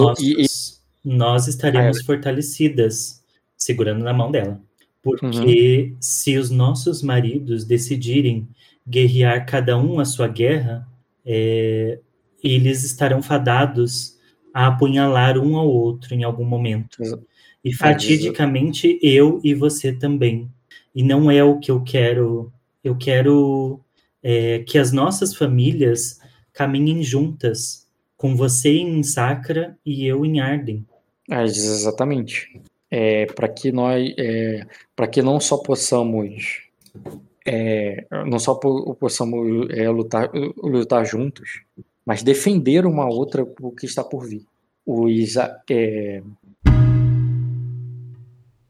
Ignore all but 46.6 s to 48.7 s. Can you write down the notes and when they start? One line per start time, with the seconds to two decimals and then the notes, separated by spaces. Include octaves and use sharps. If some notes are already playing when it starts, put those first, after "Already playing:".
46.66 B2 D#4